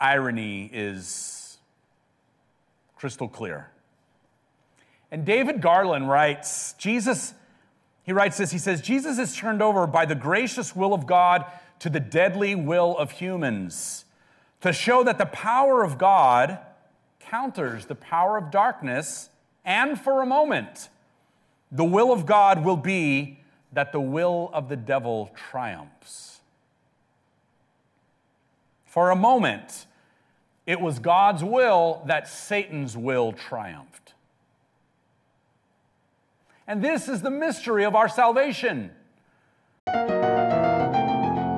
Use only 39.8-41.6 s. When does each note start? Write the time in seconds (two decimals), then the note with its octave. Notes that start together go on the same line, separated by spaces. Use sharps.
39.87 F#5
39.94 A#3 F5
40.08 F#3 D#5
40.22 A#2 F#5
40.37 A#3 F5
40.50 E2 E5
40.64 A#3 F5
40.79 C3 F#5
40.94 A3 G5
41.08 C3 G5
41.23 F2 G#5
41.36 A3 F#5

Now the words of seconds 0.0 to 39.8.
irony is crystal clear. And David Garland writes Jesus he writes this He says, Jesus is turned over by the gracious will of God to the deadly will of humans to show that the power of God counters the power of darkness, and for a moment, the will of God will be that the will of the devil triumphs. For a moment, it was God's will that Satan's will triumphed. And this is the mystery of our salvation